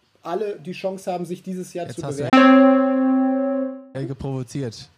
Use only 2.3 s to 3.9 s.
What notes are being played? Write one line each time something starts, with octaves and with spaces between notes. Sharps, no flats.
C4 C#5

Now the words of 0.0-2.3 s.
alle die Chance haben, sich dieses Jahr Jetzt zu hast bewerben.